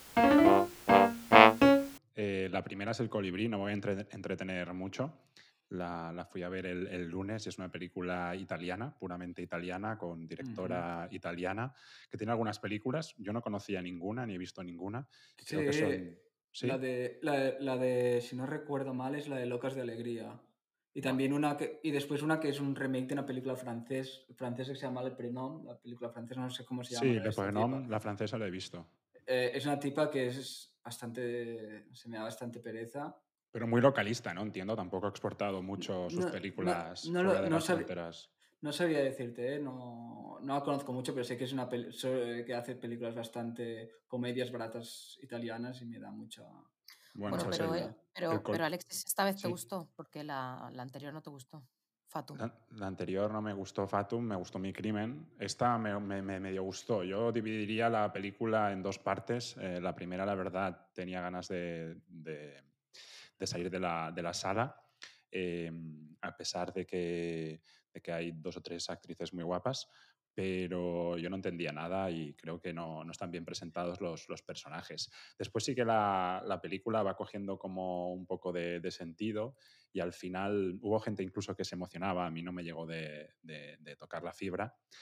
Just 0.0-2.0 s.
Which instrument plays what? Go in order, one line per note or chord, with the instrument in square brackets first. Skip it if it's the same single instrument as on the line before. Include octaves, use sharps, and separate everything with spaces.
[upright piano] A#3
C#4
D4
E4
[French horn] G2 [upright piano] F4
[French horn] G2 [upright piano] A#3
[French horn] A2 [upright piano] A#3
[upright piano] C#4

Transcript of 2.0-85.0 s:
Eh, la primera es El colibrí, no me voy a entre- entretener mucho. La, la fui a ver el, el lunes y es una película italiana, puramente italiana, con directora italiana, que tiene algunas películas. Yo no conocía ninguna, ni he visto ninguna. y creo que son... ¿Sí? La, de, la, la de, si no recuerdo mal, es la de Locas de Alegría. Y también una que, y después una que es un remake de una película francés, francesa que se llama Le Prénom, la película francesa, no sé cómo se llama. Sí, Le Prénom, la francesa la he visto. Eh, es una tipa que es bastante, se me da bastante pereza. Pero muy localista, ¿no? Entiendo, tampoco ha exportado mucho sus No- no- películas no lo- fuera de no las sabe- fronteras. No sabría decirte, ¿eh? no, no la conozco mucho, pero sé que es una so- que hace películas bastante comedias baratas italianas y me da mucha... Bueno, Bueno, pues pero, el- eh, pero, el pero Alexis, esta vez te Sí. gustó, porque la, la anterior no te gustó. Fatum. La, la anterior no me gustó Fatum, me gustó Mi Crimen. Esta me, me- me medio gustó. Yo dividiría la película en dos partes. Eh, la primera, la verdad, tenía ganas de, de- de salir de la, de la sala, eh, a pesar de que, de que hay dos o tres actrices muy guapas, pero yo no entendía nada y creo que no, no están bien presentados los, los personajes. Después sí que la, la película va cogiendo como un poco de, de sentido y al final hubo gente incluso que se emocionaba, a mí no me llegó de, de- tocar la fibra,